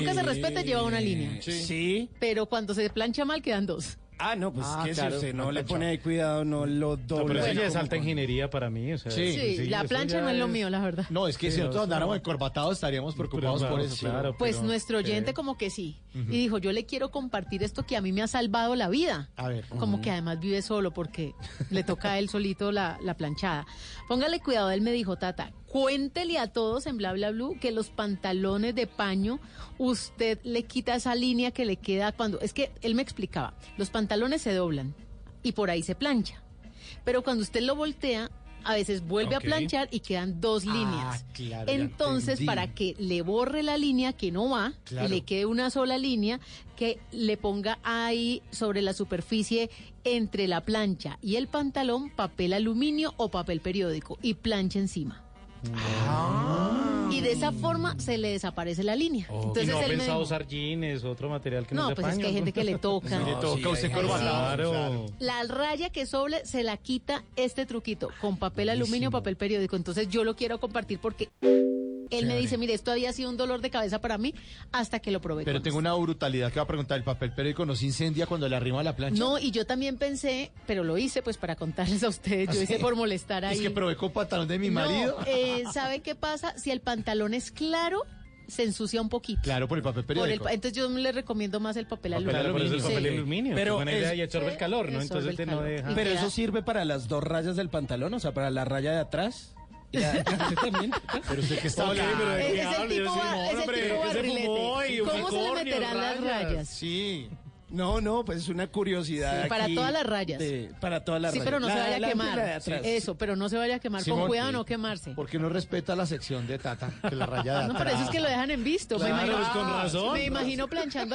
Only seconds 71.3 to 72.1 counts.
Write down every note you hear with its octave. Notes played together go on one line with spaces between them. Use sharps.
C4 G4 B4 D5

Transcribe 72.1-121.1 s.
él me dice, mire, esto había sido un dolor de cabeza para mí hasta que lo probé. Pero tengo una brutalidad que va a preguntar. ¿El papel periódico no se incendia cuando le arrima la plancha? No, y yo también pensé, pero lo hice pues para contarles a ustedes, ¿Ah, yo sí? hice por molestar ahí. Es que probé con pantalón de mi No, marido. eh, ¿sabe qué pasa? Si el pantalón es claro, se ensucia un poquito. Claro, por el papel Por el periódico. pa- entonces yo le recomiendo más el papel, Papel aluminio. aluminio, por eso el papel Sí. aluminio. Pero buena idea y absorbe el calor, ¿no? Entonces el te no deja. Pero eso sirve para las dos rayas del pantalón, o sea, para la raya de atrás. y la de adelante también. Pero usted que está Ok, hablando. pero ¿de Es- es el tipo mono, es el hombre, tipo barrilete. ¿Cómo se le meterán las rayas? Sí. No, no, pues es una curiosidad. Sí, para aquí todas las rayas. de- para todas las Sí, rayas. pero no La se vaya a quemar. Eso, pero no se vaya a quemar. Simón, Con cuidado sí. no quemarse. Porque no respeta la sección de Tata, que la raya de No, atrás. pero eso es que lo dejan en visto. Claro, me imagino, pues, con razón. Me imagino planchando